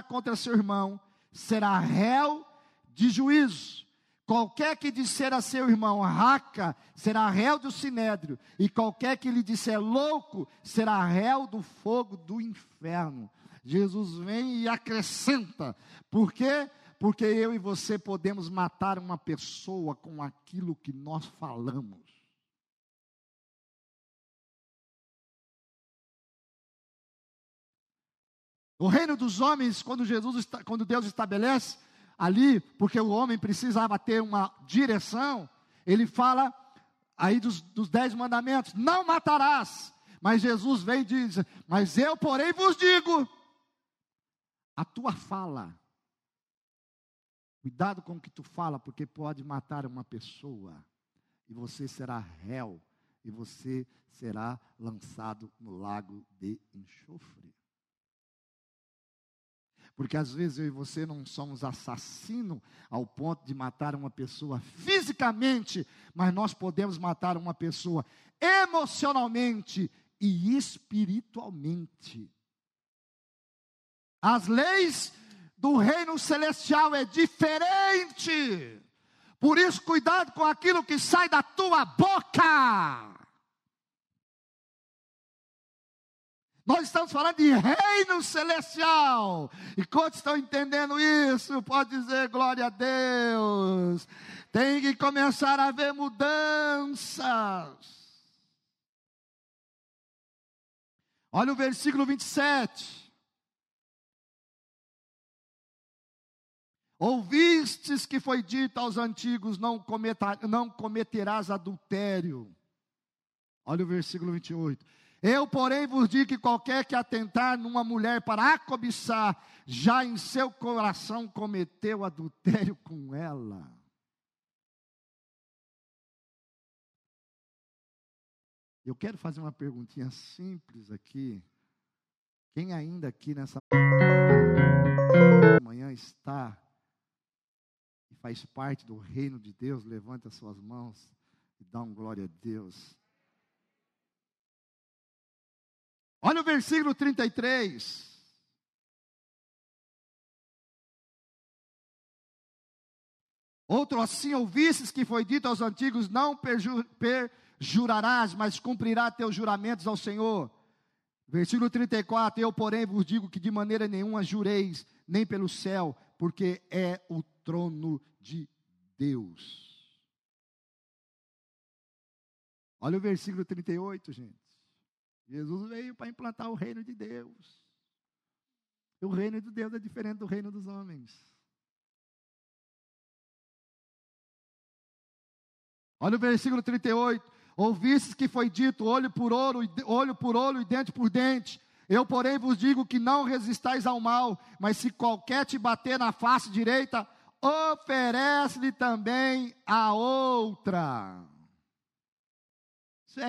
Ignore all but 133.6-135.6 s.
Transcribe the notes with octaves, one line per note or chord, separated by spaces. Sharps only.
C#3 B4
C5
F#3
C#5
E2 G#4
C#3
C#3
C#5
F3 C5
B4
A#4
E3 A4